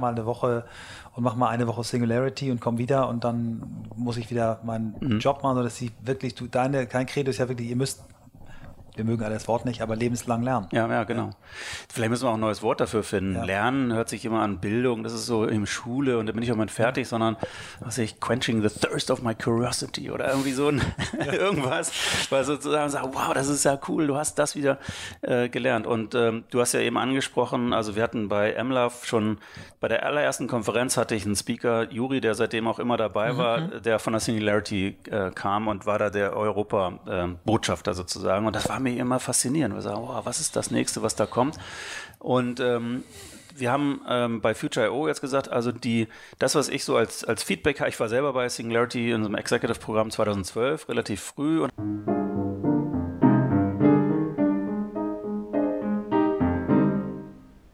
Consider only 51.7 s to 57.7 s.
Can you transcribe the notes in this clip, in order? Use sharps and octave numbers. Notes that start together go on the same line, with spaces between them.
G#2
G3 D4 F4 G#4
G2
D3 F3 A#3 D4
F2
C3 F3 G#3 D#4
G2
D3 G3 D4 G#4
D#3
G3 D4
G#3
D#4 G#4 D#5
G#3
D4 G#4 C5 D#5
G#3
D#4 G4
F2
D3 G3 C4 D#4